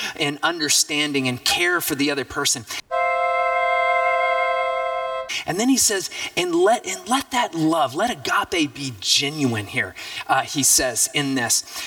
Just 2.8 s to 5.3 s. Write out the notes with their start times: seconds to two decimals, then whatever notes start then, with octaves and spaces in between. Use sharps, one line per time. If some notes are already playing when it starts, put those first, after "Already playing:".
2.91 C5 E5 F5